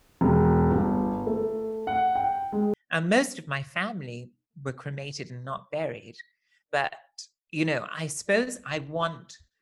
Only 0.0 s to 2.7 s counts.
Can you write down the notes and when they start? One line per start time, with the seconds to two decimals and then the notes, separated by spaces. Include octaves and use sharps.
0.21 E1
0.71 G1
1.27 A3
1.87 F#5
2.15 G5
2.52 G#3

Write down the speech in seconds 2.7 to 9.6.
And most of my family were cremated and not buried. But, you know, I suppose I want